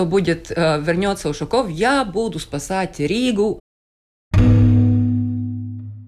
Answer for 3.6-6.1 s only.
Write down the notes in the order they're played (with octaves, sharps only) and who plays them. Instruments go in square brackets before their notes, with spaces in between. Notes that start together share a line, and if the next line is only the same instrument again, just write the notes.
[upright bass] G#2 B3